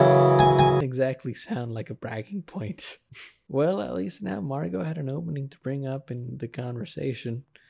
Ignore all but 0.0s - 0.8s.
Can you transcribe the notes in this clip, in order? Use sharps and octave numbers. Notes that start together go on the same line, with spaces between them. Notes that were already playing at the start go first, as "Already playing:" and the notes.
Already playing: F#2 C#3 E3
G#5
G#5